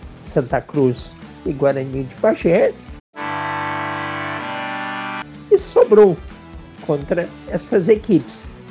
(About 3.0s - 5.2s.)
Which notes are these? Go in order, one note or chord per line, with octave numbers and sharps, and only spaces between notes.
G2 D3 A3 E4
B2 G3 D4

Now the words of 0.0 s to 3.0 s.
Santa Cruz e Guarani de Bagé